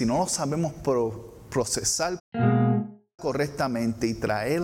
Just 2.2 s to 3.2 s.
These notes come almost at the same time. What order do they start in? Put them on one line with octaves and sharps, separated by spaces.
A#3 B2 G#3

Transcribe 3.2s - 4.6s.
correctamente y traer